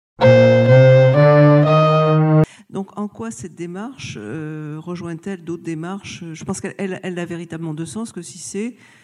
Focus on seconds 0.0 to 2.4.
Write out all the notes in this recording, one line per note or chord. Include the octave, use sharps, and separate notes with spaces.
A#2 C5
C3 C5
D3 D5
D#3 D#5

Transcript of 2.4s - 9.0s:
Donc, en quoi cette démarche euh, rejoint-elle d'autres démarches? Je pense qu'elle elle, elle, a véritablement de sens que si c'est